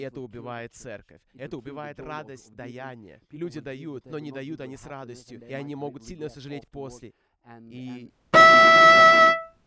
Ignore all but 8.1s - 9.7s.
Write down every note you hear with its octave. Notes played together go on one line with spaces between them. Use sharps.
E5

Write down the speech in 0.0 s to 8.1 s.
это убивает церковь. Это убивает радость даяния. Люди дают, но не дают они с радостью, и они могут сильно сожалеть после. И,